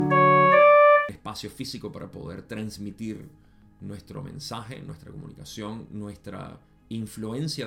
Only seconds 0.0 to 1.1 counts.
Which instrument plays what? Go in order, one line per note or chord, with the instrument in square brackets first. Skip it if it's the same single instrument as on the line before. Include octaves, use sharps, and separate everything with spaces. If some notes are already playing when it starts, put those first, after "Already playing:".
Already playing: [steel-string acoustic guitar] D3 F#3
[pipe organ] C#5
D5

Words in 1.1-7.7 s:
espacio físico para poder transmitir nuestro mensaje, nuestra comunicación, nuestra influencia